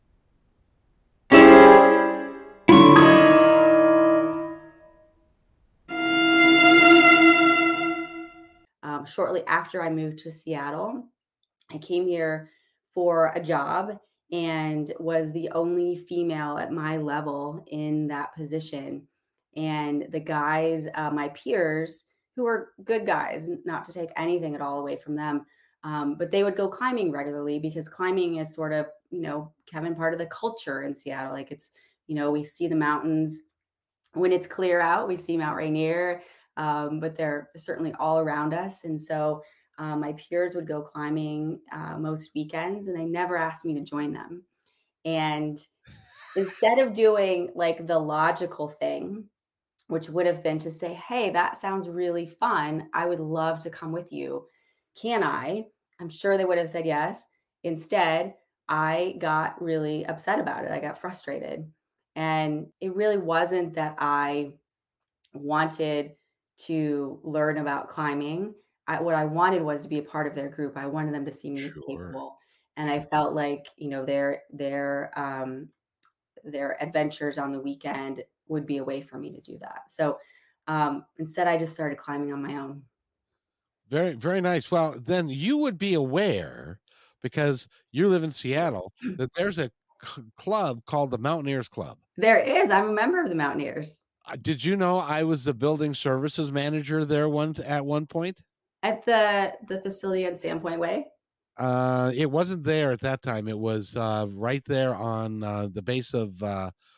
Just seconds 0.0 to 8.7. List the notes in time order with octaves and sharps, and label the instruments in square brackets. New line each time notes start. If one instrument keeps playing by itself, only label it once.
[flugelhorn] G3 [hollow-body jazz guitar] C#4 E4 [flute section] G#4 C5
[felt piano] D3 F#3 F4 [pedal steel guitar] E4 C#6
[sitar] A#2 D#3 [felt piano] B5 D#6 G#6
[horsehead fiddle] E4 F5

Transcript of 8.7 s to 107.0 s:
um, shortly after I moved to Seattle. I came here for a job and was the only female at my level in that position. And the guys, uh, my peers, who were good guys, not to take anything at all away from them, um, but they would go climbing regularly because climbing is sort of, you know, Kevin, part of the culture in Seattle. Like it's, you know, we see the mountains when it's clear out, we see Mount Rainier, um, but they're certainly all around us. And so uh, my peers would go climbing uh, most weekends and they never asked me to join them. And instead of doing like the logical thing, which would have been to say, Hey, that sounds really fun. I would love to come with you. Can I? I'm sure they would have said yes. Instead, I got really upset about it. I got frustrated. And it really wasn't that I wanted to learn about climbing. I, what I wanted was to be a part of their group. I wanted them to see me as capable, and I felt like you know their their um, their adventures on the weekend would be a way for me to do that. So um, instead, I just started climbing on my own. Very very nice. Well, then you would be aware because you live in Seattle that there's a c- club called the Mountaineers Club. There is. I'm a member of the Mountaineers. Uh, did you know I was the building services manager there one at one point? at the the facility on Sandpoint Way? Uh, it wasn't there at that time. It was uh, right there on uh, the base of uh,